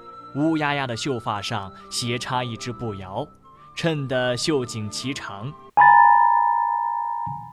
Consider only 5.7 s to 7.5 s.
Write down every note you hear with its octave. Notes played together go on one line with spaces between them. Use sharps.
G#5 A#5 B5 A6